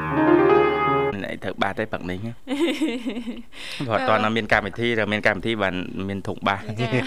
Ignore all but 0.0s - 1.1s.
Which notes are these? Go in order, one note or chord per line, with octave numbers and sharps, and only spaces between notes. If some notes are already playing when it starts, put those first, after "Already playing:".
Already playing: D#2
C#3
D#4
F4
G4
D#2 G#4
C#3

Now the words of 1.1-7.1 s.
ត្រូវបាទទេប៉ាក់នេះព្រោះតើនៅមានកម្មវិធីឬមានកម្មវិធីបានមានធុងបាទចា